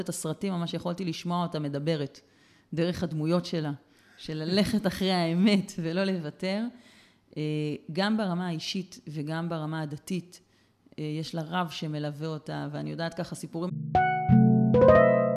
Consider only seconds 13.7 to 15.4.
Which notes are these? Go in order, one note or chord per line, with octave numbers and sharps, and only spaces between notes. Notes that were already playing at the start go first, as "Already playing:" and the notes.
Already playing: C3 D#3 A3
F#5
C3 F#3 A3
B4
C5
D#5
E5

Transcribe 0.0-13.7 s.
את הסרטים, ממש יכולתי לשמוע אותה מדברת, דרך הדמויות שלה, של ללכת אחרי האמת ולא לוותר. אה, גם ברמה האישית וגם ברמה הדתית. אה, יש לה רב שמלווה אותה, ואני יודעת ככה סיפורים